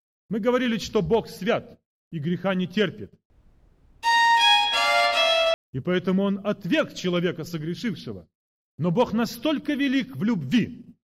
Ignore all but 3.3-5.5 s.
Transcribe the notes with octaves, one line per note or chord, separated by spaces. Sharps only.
A#5
G#5
D5 F5
E5